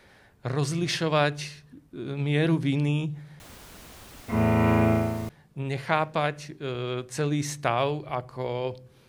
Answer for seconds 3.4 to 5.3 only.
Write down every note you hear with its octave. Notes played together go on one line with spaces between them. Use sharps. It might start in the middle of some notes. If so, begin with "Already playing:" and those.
E2 A2